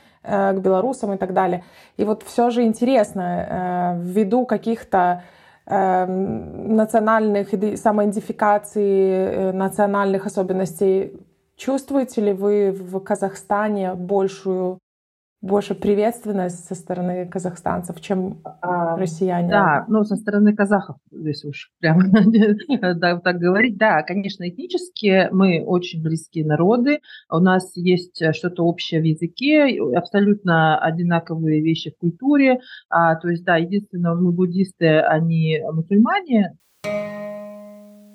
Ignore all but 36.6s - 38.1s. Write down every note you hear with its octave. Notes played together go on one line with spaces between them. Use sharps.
G#3